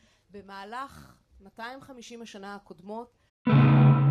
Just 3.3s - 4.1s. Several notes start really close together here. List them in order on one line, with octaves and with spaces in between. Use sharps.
B3 A3 C#3 D#4